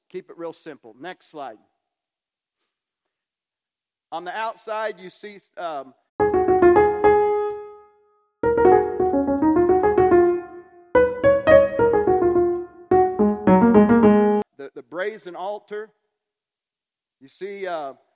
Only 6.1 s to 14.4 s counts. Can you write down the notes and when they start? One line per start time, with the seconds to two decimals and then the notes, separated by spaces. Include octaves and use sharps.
6.20 G#4
6.34 F#4
6.48 F#4
6.62 F4
6.76 G#4
7.04 G#4
8.43 A#4
8.57 A#4
8.65 F#4
8.72 G#4
9.00 F#4
9.13 C#4
9.27 C#4
9.42 D#4
9.56 F4
9.69 F#4
9.83 G#4
9.98 F#4
10.11 F4
10.95 B4
11.24 C#5
11.47 D#5
11.51 C#5
11.79 A#4
11.93 G#4
12.07 F#4
12.22 F4
12.35 F4
12.91 F#4
13.19 G#3
13.47 F#3
13.61 A#3
13.74 G#3
13.89 A#3
14.03 G#3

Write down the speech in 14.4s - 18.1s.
the, the brazen altar. You see uh,